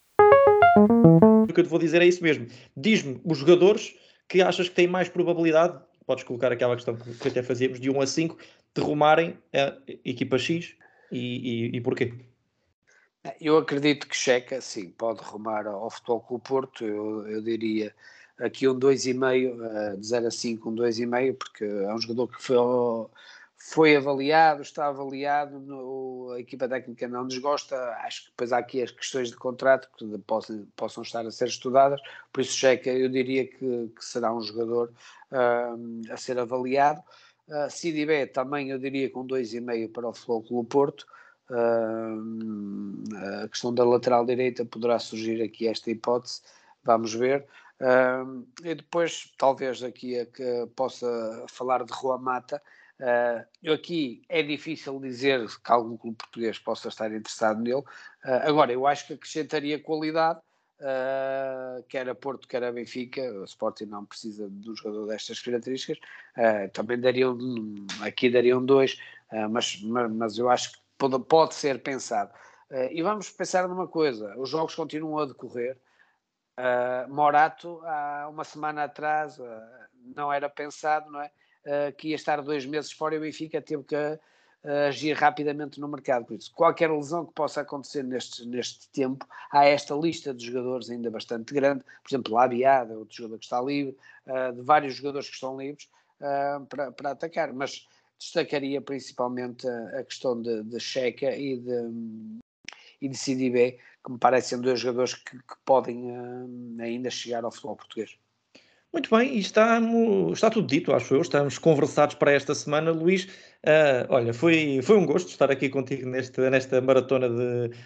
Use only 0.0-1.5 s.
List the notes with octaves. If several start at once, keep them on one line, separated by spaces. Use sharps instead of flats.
G#4
C#5
G#4
F5
G#3
A#3
E3
A3